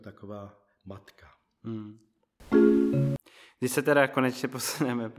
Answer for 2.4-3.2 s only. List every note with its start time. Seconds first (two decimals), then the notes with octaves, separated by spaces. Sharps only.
2.52 A3 C#4 F4 G#4
2.93 C#3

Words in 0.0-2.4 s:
taková matka. Hmm.